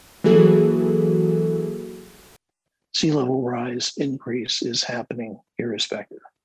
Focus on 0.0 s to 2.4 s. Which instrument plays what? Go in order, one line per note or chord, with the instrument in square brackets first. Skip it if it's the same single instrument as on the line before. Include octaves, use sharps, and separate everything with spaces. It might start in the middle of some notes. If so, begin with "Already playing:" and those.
[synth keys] E3 F#3 A#3 F#4 G#4 A4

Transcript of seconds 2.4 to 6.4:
sea level rise increase is happening irrespective.